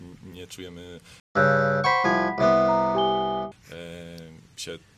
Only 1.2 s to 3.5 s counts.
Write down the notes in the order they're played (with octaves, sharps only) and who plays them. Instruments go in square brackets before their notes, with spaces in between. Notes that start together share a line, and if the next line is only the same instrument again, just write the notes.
[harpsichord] G2 C#3 [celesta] E6 F#6 G6
[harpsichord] C5 G5 C#6 [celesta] F#5 B5 B6
[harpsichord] C2 F3 G#5
C2 C3 B3
[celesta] A#5
G4 G#5 G7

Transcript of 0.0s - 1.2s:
nie czujemy